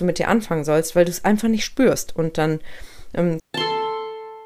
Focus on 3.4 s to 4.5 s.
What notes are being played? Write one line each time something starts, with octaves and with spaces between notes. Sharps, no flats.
A4 A5 C6